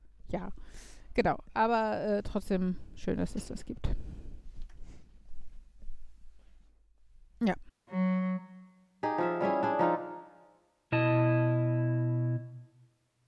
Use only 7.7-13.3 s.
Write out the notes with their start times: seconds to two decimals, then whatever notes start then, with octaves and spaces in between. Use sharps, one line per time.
7.89 F#3
9.03 D#4 G4 G#4
9.18 F3 F4 E5
9.40 G3 C#4 E4 G#4
9.63 D4 G#4
9.79 F3 D#4 F4 A4
10.92 B2 E4 D#5 A5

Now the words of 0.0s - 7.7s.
ja. Genau. Aber äh, trotzdem schön, dass es das gibt. Ja,